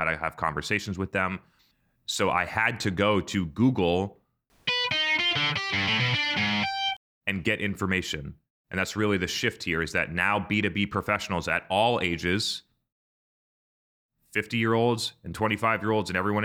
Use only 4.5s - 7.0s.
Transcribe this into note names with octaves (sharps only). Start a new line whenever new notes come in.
B4
D#4
F4
D3
G4
G2
A2
B2
D4
G#2
G5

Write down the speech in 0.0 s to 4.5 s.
to have conversations with them. So I had to go to Google